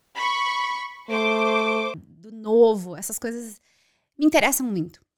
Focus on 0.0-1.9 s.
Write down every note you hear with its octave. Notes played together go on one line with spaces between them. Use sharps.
B5 C#6
A3 C5 D6